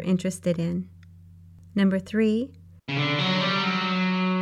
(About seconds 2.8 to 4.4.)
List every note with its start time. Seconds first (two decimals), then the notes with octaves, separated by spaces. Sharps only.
2.89 C#3
2.97 D3
3.19 F#3
3.41 G3
3.64 F#3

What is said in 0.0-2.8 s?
interested in. Number three,